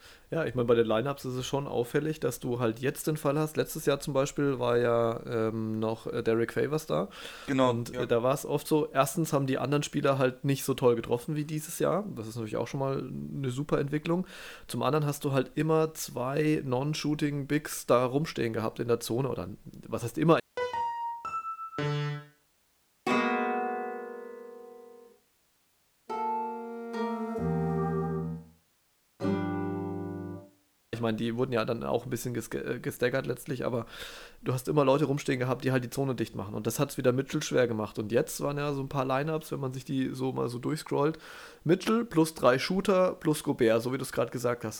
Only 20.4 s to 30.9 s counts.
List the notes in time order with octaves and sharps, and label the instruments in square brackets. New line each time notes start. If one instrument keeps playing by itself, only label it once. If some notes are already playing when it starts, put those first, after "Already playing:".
[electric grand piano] B4
A#5
E6
D3
[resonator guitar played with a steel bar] G#3 A#3 B3 F#4
[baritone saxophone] A#3 [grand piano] F#4 [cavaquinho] A4
[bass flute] A3 [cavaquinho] A#4 D6
[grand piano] E2 [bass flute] G4
[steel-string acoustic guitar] G2 F3 G3 C#4 D4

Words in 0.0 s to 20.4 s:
Ja, ich meine, bei den Lineups ist es schon auffällig, dass du halt jetzt den Fall hast. Letztes Jahr zum Beispiel war ja ähm, noch äh, Derek Favors da. Genau. Und ja. äh, da war es oft so, erstens haben die anderen Spieler halt nicht so toll getroffen wie dieses Jahr. Das ist natürlich auch schon mal eine super Entwicklung. Zum anderen hast du halt immer zwei Non-Shooting Bigs da rumstehen gehabt in der Zone. Oder was heißt immer?